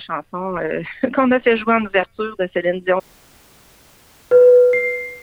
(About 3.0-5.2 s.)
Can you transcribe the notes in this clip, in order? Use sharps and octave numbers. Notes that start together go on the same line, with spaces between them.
B4
C7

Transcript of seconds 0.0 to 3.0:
chanson euh, qu'on a fait jouer en ouverture de Céline Dion